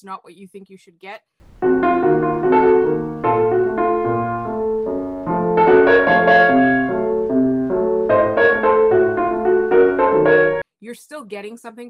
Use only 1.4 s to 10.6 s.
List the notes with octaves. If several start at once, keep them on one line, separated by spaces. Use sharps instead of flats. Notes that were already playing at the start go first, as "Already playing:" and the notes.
F2 F#4
F4
D#3 A#3 F#4
F4
F2 F#4
A4
F#4
D#3 A#3
A#2 F4 A4
F#4
A3
F4
A#2
A3
F#2
F3 A3
A4
F#2 F#4
A#4 C#5
F3 A3 C#5 F5
C#5 F5
C3
F#3 A3
C3
F#3 A3
A2 C5 D#5
A#4 C#5
A3
A4 C5
A2 F#4
F4
A3
F#4
F#2 F#4 A#4
A4 C5
D#3 F#3
A#4 C#5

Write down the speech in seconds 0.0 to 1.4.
not what you think you should get,